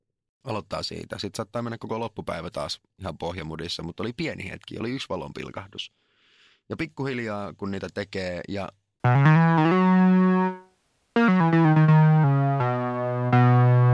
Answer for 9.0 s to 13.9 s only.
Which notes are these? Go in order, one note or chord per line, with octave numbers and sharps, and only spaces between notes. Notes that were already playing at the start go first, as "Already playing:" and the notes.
B2
C#3
D#3
E3
D#3
E3
F#3
A#3
F#3
E3
E3
D#3
D#3
D#3
C#3
B2
B2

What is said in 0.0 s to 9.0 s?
aloittaa siitä. Sitten saattaa mennä koko loppupäivä taas ihan pohjamudissa, mutta oli pieni hetki, oli yksi valonpilkahdus. Ja pikkuhiljaa, kun niitä tekee ja